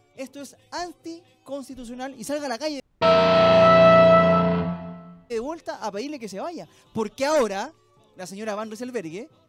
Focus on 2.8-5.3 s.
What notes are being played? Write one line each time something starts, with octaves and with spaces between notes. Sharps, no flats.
F2 A#4 E5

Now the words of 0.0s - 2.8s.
esto es anticonstitucional y salga a la calle